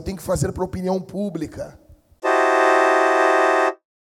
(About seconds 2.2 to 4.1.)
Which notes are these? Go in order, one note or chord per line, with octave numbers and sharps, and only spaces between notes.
E4 F#4 G4 C5 D#5 A5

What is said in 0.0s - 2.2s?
eu tenho que fazer para a opinião pública.